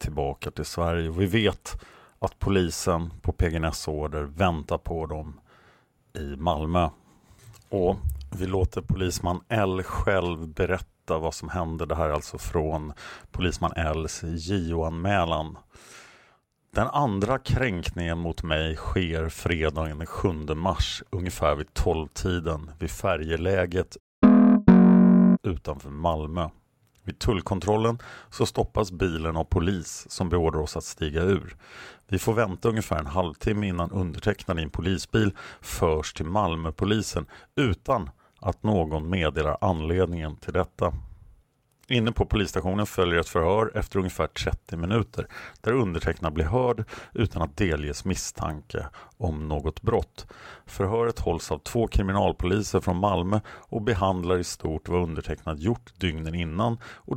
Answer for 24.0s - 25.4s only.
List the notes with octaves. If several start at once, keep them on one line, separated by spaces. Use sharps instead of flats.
G#3 B3
F#3 A#3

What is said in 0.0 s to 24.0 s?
tillbaka till Sverige. Vi vet att polisen på PGNS order väntar på dem i Malmö. Och vi låter polisman L själv berätta vad som hände. Det här är alltså från polisman Ls JO-anmälan. Den andra kränkningen mot mig sker fredagen den 7 mars ungefär vid 12-tiden vid färjeläget